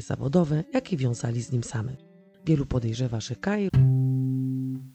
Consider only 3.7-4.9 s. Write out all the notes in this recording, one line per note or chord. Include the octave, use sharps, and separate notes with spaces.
C3 C4